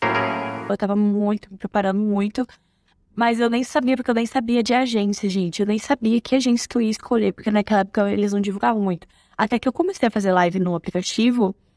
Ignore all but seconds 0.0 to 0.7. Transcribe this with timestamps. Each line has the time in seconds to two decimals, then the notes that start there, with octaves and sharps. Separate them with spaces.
0.02 A2 F#3 A#3 C#4 A#4 C5
0.15 G#4 A#4